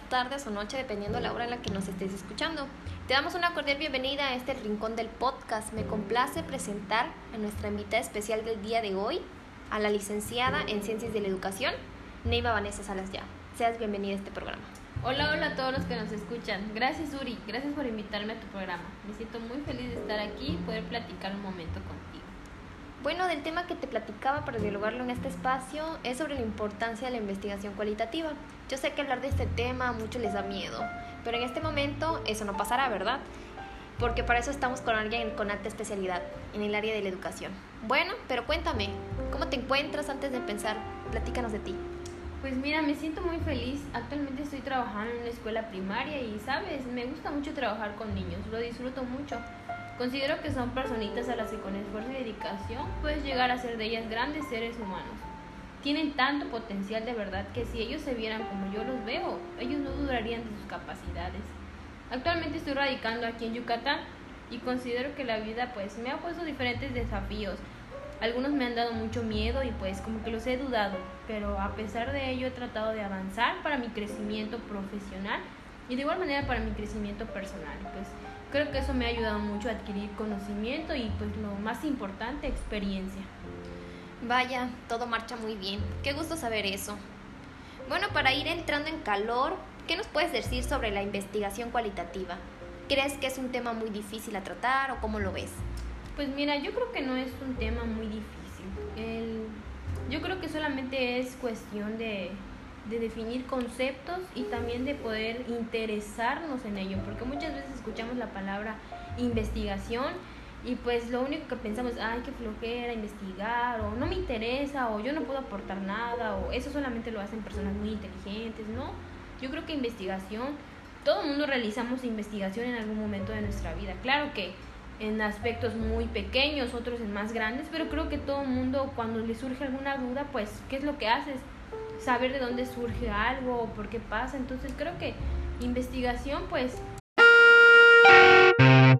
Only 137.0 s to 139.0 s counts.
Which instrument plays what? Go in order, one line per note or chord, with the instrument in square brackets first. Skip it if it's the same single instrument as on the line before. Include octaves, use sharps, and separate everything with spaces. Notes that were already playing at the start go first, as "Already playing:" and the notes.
[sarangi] A#4
[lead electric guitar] F#4 G5
C3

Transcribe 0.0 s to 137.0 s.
tardes o noche, dependiendo de la hora en la que nos estés escuchando. Te damos una cordial bienvenida a este rincón del podcast. Me complace presentar a nuestra invitada especial del día de hoy, a la licenciada en Ciencias de la Educación, Neiva Vanessa Salas Ya. Seas bienvenida a este programa. Hola, hola a todos los que nos escuchan. Gracias Uri, gracias por invitarme a tu programa. Me siento muy feliz de estar aquí y poder platicar un momento contigo. Bueno, del tema que te platicaba para dialogarlo en este espacio es sobre la importancia de la investigación cualitativa. Yo sé que hablar de este tema a muchos les da miedo, pero en este momento eso no pasará, ¿verdad? Porque para eso estamos con alguien con alta especialidad en el área de la educación. Bueno, pero cuéntame, ¿cómo te encuentras antes de empezar? Platícanos de ti. Pues mira, me siento muy feliz. Actualmente estoy trabajando en una escuela primaria y, sabes, me gusta mucho trabajar con niños, lo disfruto mucho. Considero que son personitas a las que con esfuerzo y dedicación puedes llegar a ser de ellas grandes seres humanos. Tienen tanto potencial de verdad que si ellos se vieran como yo los veo, ellos no dudarían de sus capacidades. Actualmente estoy radicando aquí en Yucatán y considero que la vida pues me ha puesto diferentes desafíos. Algunos me han dado mucho miedo y pues como que los he dudado, pero a pesar de ello he tratado de avanzar para mi crecimiento profesional y de igual manera para mi crecimiento personal. Pues Creo que eso me ha ayudado mucho a adquirir conocimiento y pues lo más importante, experiencia. Vaya, todo marcha muy bien. Qué gusto saber eso. Bueno, para ir entrando en calor, ¿qué nos puedes decir sobre la investigación cualitativa? ¿Crees que es un tema muy difícil a tratar o cómo lo ves? Pues mira, yo creo que no es un tema muy difícil. yo creo que solamente es cuestión de, de definir conceptos y también de poder interesarnos en ello, porque muchas veces escuchamos la palabra investigación y pues lo único que pensamos ay, qué flojera investigar, o no me interesa, o yo no puedo aportar nada, o eso solamente lo hacen personas muy inteligentes, ¿no? Yo creo que investigación, todo el mundo realizamos investigación en algún momento de nuestra vida. Claro que en aspectos muy pequeños, otros en más grandes, pero creo que todo el mundo cuando le surge alguna duda, pues, ¿qué es lo que haces? Saber de dónde surge algo o por qué pasa. Entonces creo que investigación pues